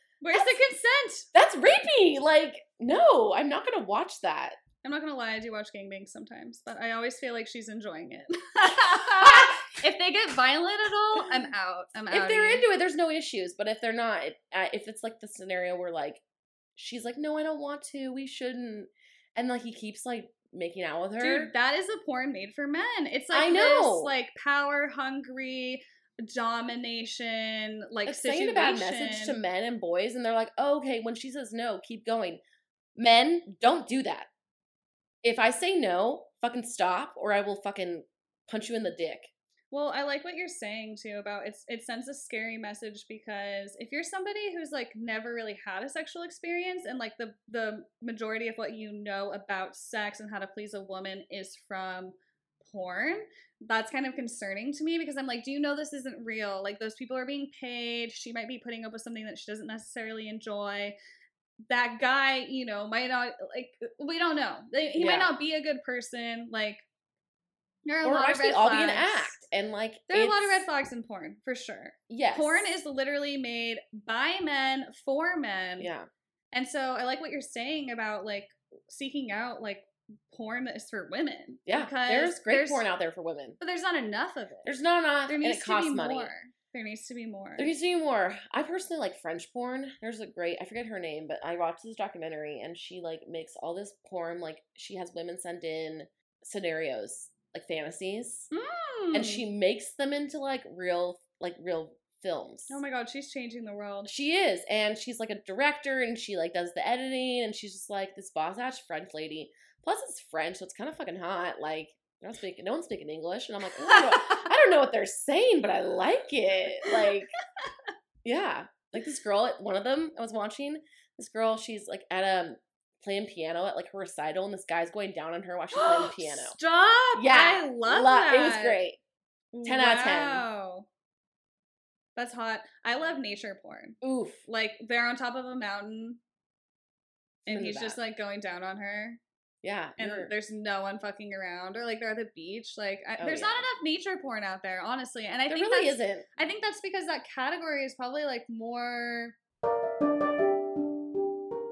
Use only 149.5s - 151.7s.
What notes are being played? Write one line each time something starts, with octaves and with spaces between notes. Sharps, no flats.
A#4 D5 F5
E5
D4 D5
D5
G4 E5
D4
G4
A#4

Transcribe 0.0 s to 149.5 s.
Where's the consent? That's rapey." Like, no, I'm not going to watch that. I'm not gonna lie, I do watch gangbangs sometimes, but I always feel like she's enjoying it. if they get violent at all, I'm out. I'm out. if they're into it, there's no issues. But if they're not, uh, if it's like the scenario where like she's like, "No, I don't want to. We shouldn't," and like he keeps like making out with her, Dude, that is a porn made for men. It's like I know. this like power hungry domination like situation. saying a bad message to men and boys, and they're like, oh, "Okay, when she says no, keep going." Men, don't do that. If I say no, fucking stop, or I will fucking punch you in the dick. Well, I like what you're saying too about it's it sends a scary message because if you're somebody who's like never really had a sexual experience and like the the majority of what you know about sex and how to please a woman is from porn, that's kind of concerning to me because I'm like, do you know this isn't real? Like those people are being paid. She might be putting up with something that she doesn't necessarily enjoy. That guy, you know, might not like we don't know. He Yeah. might not be a good person. Like there are a Or lot of red all be an act, and like There are a lot of red flags in porn, for sure. Yes, Porn is literally made by men for men. yeah. And so I like what you're saying about like seeking out like porn is for women. Yeah, there's great there's- porn out there for women. But there's not enough of it. There's not enough, there needs to be money. more. There needs to be more. There needs to be more. I personally like French porn. There's a great I forget her name, but I watched this documentary and she like makes all this porn like she has women send in scenarios, like fantasies. Mm. And she makes them into like real like real films. Oh my god, she's changing the world. She is, and she's like a director, and she like does the editing, and she's just like this boss ass French lady. Plus, it's French, so it's kind of fucking hot. Like, they're not speaking, no one's speaking English, and I'm like, I don't, know, I don't know what they're saying, but I like it. Like, yeah, like this girl, one of them I was watching. This girl, she's like at a playing piano at like her recital, and this guy's going down on her while she's playing the piano. Stop! Yeah, I love Lo- that. It was great. 10 out of 10. That's hot. I love nature porn. Oof. Like they're on top of a mountain and he's just like going down on her Yeah. and you're- there's no one fucking around or like they're at the beach. Like I, Oh, there's yeah. not enough nature porn out there, honestly. And I there think really that's, isn't. I think that's because that category is probably like more